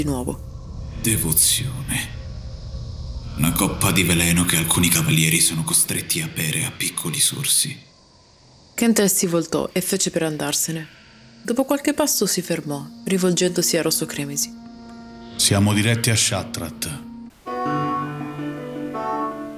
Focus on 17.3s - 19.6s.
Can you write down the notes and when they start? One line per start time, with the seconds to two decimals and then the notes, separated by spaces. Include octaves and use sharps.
17.46 B3 F#4
17.65 D3
17.83 D3
18.02 D3
18.20 D3
18.38 D4
18.57 B3
18.75 D4
18.94 A3 F#4 A4
19.13 D4
19.31 D4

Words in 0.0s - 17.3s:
nuovo. Devozione. Una coppa di veleno che alcuni cavalieri sono costretti a bere a piccoli sorsi. Kentel si voltò e fece per andarsene. Dopo qualche passo si fermò, rivolgendosi a Rosso Cremisi. Siamo diretti a Shatrat.